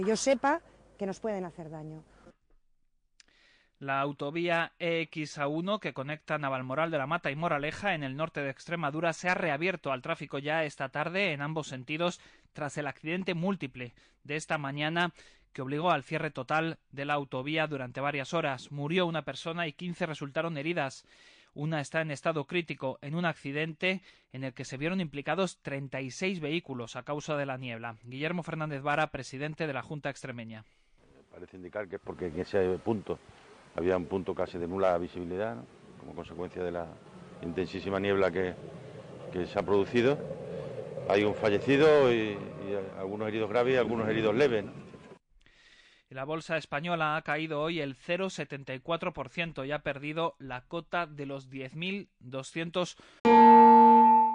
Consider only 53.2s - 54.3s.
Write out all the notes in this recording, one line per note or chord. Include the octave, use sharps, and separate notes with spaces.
A#3 A5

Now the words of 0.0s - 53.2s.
yo sepa que nos pueden hacer daño. La autovía EXA1 que conecta Navalmoral de la Mata y Moraleja en el norte de Extremadura se ha reabierto al tráfico ya esta tarde en ambos sentidos tras el accidente múltiple de esta mañana que obligó al cierre total de la autovía durante varias horas. Murió una persona y 15 resultaron heridas. Una está en estado crítico en un accidente en el que se vieron implicados 36 vehículos a causa de la niebla. Guillermo Fernández Vara, presidente de la Junta Extremeña. Parece indicar que es porque en ese punto había un punto casi de nula visibilidad, como consecuencia de la intensísima niebla que, se ha producido. Hay un fallecido y, algunos heridos graves y algunos heridos leves. la bolsa española ha caído hoy el 0,74% y ha perdido la cota de los 10.200